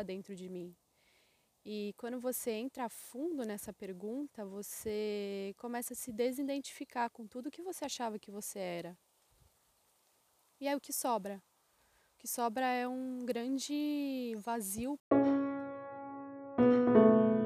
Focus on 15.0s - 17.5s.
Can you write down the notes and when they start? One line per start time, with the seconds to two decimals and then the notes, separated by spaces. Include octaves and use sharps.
15.11 C#4
16.58 B3
16.87 B3
16.95 A3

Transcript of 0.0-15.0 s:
dentro de mim? E quando você entra a fundo nessa pergunta, você começa a se desidentificar com tudo que você achava que você era. E aí o que sobra? O que sobra é um grande vazio,